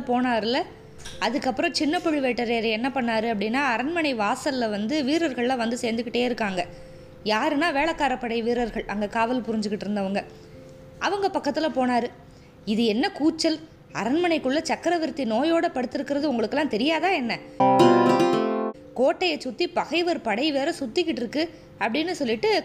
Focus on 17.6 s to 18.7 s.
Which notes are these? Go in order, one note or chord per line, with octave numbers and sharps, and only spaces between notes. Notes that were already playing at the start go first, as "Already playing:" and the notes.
Already playing: C3 G3 C4
B2 F4
C4 G4
F4
A3